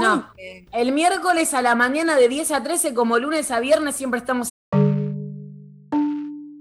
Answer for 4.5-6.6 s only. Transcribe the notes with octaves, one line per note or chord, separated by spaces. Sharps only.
D3 G3 G#4
D4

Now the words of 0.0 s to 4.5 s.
mi no. El miércoles a la mañana de 10 a 13, como lunes a viernes, siempre estamos